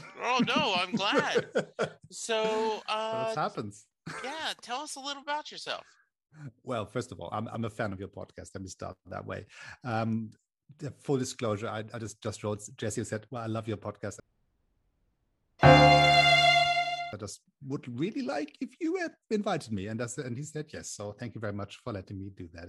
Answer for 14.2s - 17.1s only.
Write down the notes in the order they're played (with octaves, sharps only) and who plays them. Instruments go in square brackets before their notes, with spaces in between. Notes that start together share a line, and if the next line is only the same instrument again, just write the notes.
[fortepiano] D2 C4 [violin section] F5